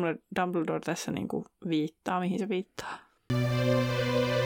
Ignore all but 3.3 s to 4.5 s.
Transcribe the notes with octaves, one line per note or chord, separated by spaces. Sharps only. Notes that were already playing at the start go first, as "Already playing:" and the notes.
Already playing: B2 D5
C5
B4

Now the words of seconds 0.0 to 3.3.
Dumbledore tässä niinku viittaa, mihin se viittaa.